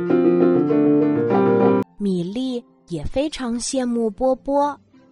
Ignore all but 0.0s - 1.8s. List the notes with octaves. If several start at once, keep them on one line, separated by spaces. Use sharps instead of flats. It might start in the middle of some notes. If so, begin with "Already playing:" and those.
Already playing: F3
C4 F4
F3
C4 F4
D3
A3 D4
D3
A3 D4
A#2
G3 C4 G4
A#2
G3 C4 G4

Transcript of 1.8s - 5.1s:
米粒也非常羡慕波波，